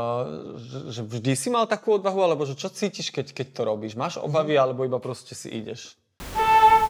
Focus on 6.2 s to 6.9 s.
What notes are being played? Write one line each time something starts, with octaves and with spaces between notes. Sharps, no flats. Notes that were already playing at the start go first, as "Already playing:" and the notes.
A4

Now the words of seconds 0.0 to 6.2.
Že, vždy si mal takú odvahu, alebo že čo cítiš, keď, keď to robíš? Máš obavy, alebo iba proste si ideš?